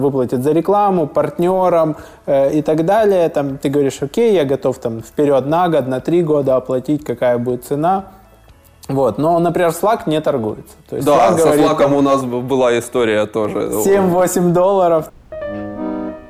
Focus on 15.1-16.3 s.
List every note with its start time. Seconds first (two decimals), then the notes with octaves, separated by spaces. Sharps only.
15.32 D#5
15.41 G#2 D5
15.75 G3 B3 D#4
16.08 D#5